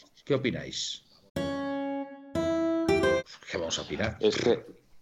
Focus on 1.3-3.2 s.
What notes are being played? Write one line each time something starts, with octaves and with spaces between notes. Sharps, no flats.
C#4
E4
G4
C5